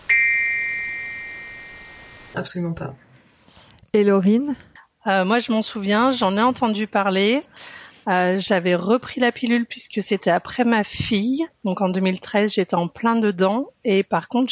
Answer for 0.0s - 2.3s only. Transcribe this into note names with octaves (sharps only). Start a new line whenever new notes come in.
A#6 C7 D7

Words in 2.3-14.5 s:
absolument pas. Et Laurine? Euh, moi, je m'en souviens, j'en ai entendu parler. Euh, j'avais repris la pilule puisque c'était après ma fille. Donc en 2013, j'étais en plein dedans. Et par contre,